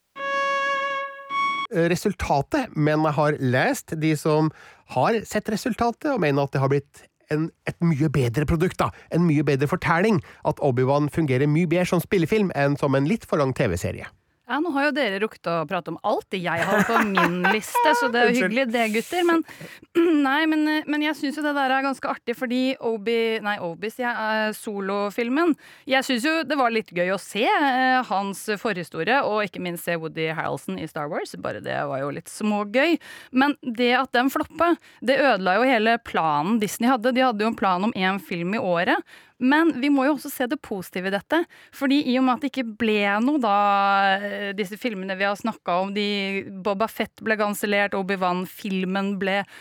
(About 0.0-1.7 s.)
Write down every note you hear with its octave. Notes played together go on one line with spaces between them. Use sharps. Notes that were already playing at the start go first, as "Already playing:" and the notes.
C#5
C#6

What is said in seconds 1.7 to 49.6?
resultatet, men jeg har lest de som har sett resultatet, og mener at det har blitt en, et mye bedre produkt, da. En mye bedre fortelling. At Obi-Wan fungerer mye bedre som spillefilm enn som en litt for lang TV-serie. Ja, nå har jo dere rukket å prate om alt det jeg har på min liste, så det er jo hyggelig det, gutter. Men, nei, men, men jeg syns jo det der er ganske artig, fordi Obi Nei, Obis, ja, eh, solofilmen Jeg syns jo det var litt gøy å se eh, hans forhistorie, og ikke minst se Woody Harrelson i Star Wars. Bare det var jo litt smågøy. Men det at den floppa, det ødela jo hele planen Disney hadde. De hadde jo en plan om én film i året. Men vi må jo også se det positive i dette. Fordi i og med at det ikke ble noe da eh, disse filmene vi har snakka om, de Boba Fett ble kansellert, Obi-Wan-filmen ble